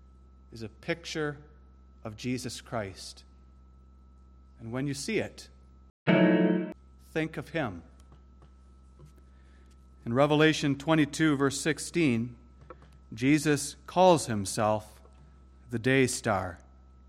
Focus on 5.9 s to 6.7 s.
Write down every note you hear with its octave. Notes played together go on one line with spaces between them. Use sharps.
F3 F#3 A3 D#4 E4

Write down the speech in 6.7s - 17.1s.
think of him. In Revelation 22, verse 16, Jesus calls himself the day star.